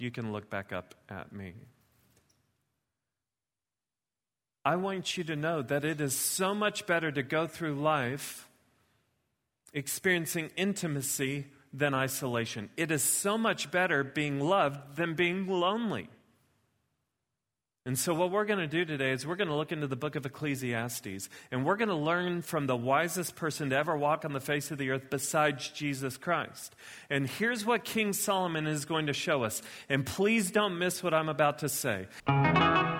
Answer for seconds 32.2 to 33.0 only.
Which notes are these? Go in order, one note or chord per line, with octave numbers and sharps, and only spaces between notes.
C#3
E2 D#4
F#4
E3 G#4
F#4